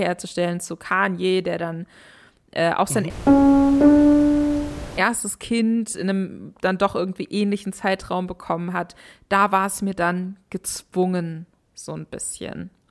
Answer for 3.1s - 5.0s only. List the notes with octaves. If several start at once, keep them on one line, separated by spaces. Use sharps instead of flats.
C#4
D4